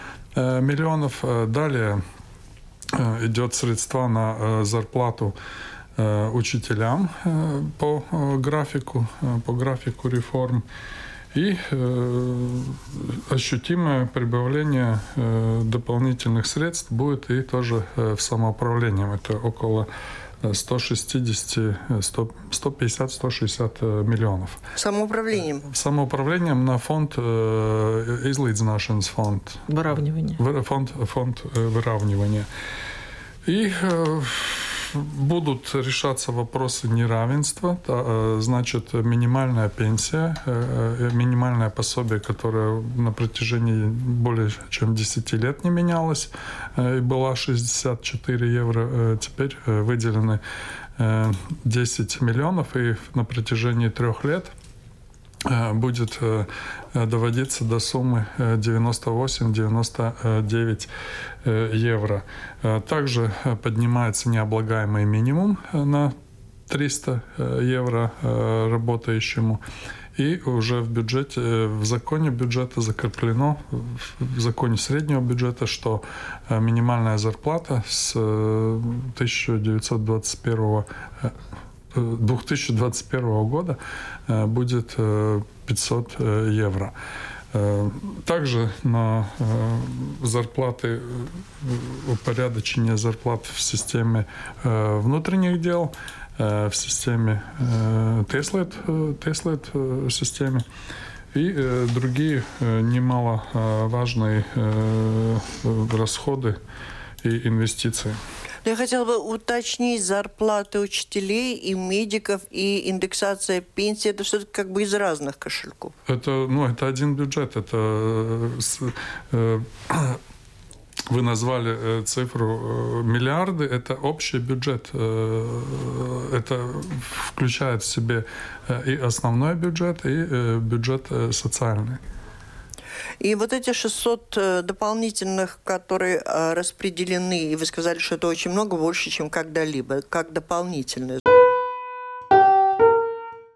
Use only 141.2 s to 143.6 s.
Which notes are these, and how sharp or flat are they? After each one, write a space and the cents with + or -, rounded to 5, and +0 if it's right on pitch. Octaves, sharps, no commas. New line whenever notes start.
B4 +10
G4 -25
A#4 -30